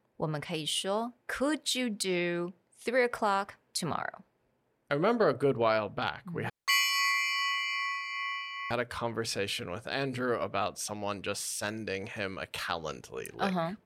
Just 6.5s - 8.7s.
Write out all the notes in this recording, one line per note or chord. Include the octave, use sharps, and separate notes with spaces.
C#6 B6 C7 D7 F#7